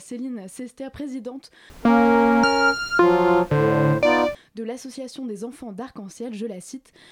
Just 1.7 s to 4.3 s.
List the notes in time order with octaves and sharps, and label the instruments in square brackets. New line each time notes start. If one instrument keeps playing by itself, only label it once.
[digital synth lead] A#3 [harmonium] C#4 A#4
[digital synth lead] F6
[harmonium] F3 F#3 [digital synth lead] F4
[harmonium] A2 C5 [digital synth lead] D3
[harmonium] B3 D#4 F4 [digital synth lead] D5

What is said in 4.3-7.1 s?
de l'Association des enfants d'Arc-en-Ciel, je la cite.